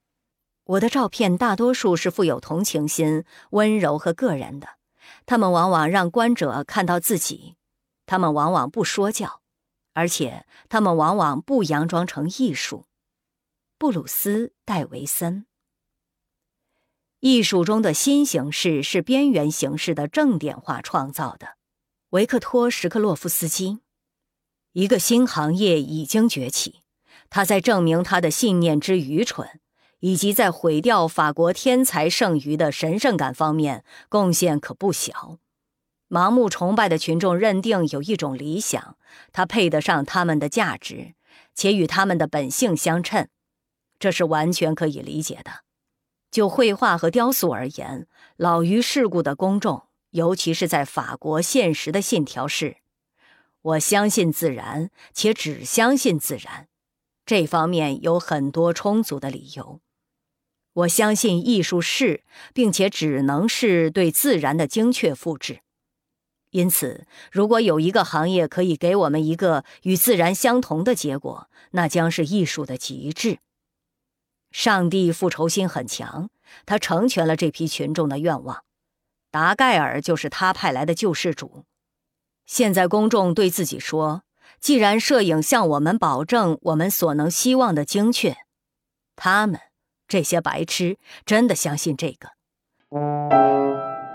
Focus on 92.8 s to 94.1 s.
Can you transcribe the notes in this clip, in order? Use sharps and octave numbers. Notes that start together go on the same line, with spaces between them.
D3
C#3 E5 G5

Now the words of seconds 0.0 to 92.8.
我的照片大多数是富有同情心、温柔和个人的，他们往往让观者看到自己，他们往往不说教，而且他们往往不佯装成艺术。布鲁斯·戴维森。艺术中的新形式是边缘形式的正点化创造的。维克托·什克洛夫斯基。一个新行业已经崛起，他在证明他的信念之愚蠢。以及在毁掉法国天才剩余的神圣感方面贡献可不小。盲目崇拜的群众认定有一种理想，它配得上他们的价值，且与他们的本性相称，这是完全可以理解的。就绘画和雕塑而言，老于世故的公众，尤其是在法国现实的信条是：我相信自然，且只相信自然。这方面有很多充足的理由。我相信艺术是，并且只能是对自然的精确复制。因此，如果有一个行业可以给我们一个与自然相同的结果，那将是艺术的极致。上帝复仇心很强，他成全了这批群众的愿望。达盖尔就是他派来的救世主。现在公众对自己说：“既然摄影向我们保证我们所能希望的精确，他们。”这些白痴真的相信这个，